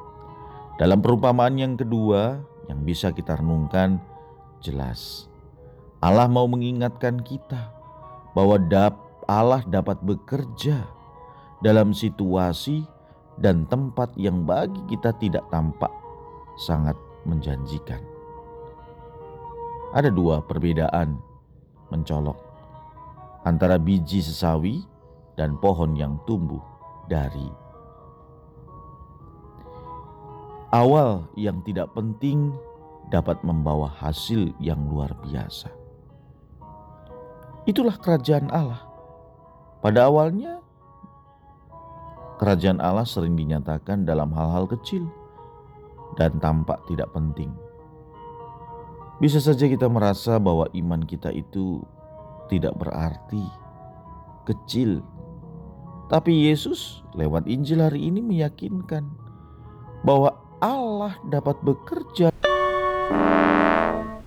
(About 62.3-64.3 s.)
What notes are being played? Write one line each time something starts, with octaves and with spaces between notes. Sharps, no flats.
F#4 D5 C#6
E2 G2 A3 D#5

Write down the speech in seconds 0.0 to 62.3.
Dalam perumpamaan yang kedua, yang bisa kita renungkan jelas, Allah mau mengingatkan kita bahwa Allah dapat bekerja dalam situasi dan tempat yang bagi kita tidak tampak sangat menjanjikan ada dua perbedaan mencolok antara biji sesawi dan pohon yang tumbuh dari awal yang tidak penting dapat membawa hasil yang luar biasa. Itulah kerajaan Allah. Pada awalnya, kerajaan Allah sering dinyatakan dalam hal-hal kecil dan tampak tidak penting. Bisa saja kita merasa bahwa iman kita itu tidak berarti, kecil. Tapi Yesus lewat Injil hari ini meyakinkan bahwa Allah dapat bekerja